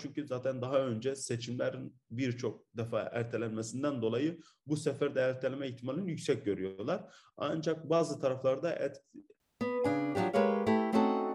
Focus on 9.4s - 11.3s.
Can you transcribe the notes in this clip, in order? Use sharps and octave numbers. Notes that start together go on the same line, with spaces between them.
B3
C#3 D4 G#5
F3 F#3 A3 D4 G4
G#3 G4 A#4 B4 C#5 F5
A3 E4 G4 A4
A3 C4 C#4 D#4 F#4 A4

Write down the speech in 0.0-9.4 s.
Çünkü zaten daha önce seçimlerin birçok defa ertelenmesinden dolayı bu sefer de erteleme ihtimalini yüksek görüyorlar. Ancak bazı taraflarda et,